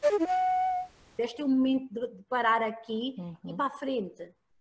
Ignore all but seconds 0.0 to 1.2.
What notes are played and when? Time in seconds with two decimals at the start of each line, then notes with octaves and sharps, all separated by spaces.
0.03 D5
0.11 G#4
0.19 E4
0.27 F#5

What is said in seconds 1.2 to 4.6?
Este é o momento de parar aqui uhum. e para a frente